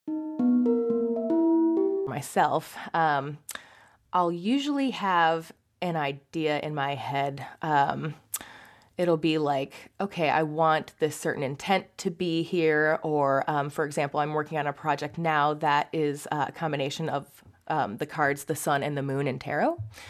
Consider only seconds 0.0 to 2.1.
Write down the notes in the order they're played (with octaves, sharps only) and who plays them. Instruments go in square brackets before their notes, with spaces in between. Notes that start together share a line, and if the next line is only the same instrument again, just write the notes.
[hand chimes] D#4
B3
A#4
A#3
E5
E4
G4